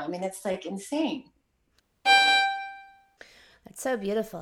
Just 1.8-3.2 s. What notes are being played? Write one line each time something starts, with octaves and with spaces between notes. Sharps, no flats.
G5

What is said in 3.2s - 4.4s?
that's so beautiful.